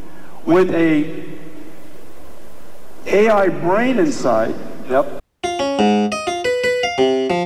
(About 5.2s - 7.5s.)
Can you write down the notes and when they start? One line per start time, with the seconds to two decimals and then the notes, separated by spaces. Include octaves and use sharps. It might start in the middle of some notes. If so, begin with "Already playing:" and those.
5.44 F4
5.59 C#4
5.79 G#2
6.12 D#5
6.27 F4
6.45 B4
6.64 B4
6.83 F5
6.98 C3
7.30 F3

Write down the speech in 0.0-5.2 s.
with a AI brain inside, yep,